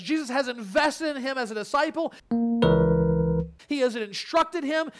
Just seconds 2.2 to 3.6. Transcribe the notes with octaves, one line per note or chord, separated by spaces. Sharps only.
A#3
C#2 E3 A#4 B4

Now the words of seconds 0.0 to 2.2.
Jesus has invested in him as a disciple.